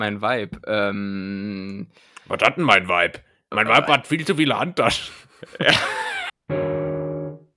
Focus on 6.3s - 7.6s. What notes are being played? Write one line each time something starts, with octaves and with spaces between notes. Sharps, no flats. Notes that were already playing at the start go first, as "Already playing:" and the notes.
D#3 D4 F#4 G#4 A#4 C#5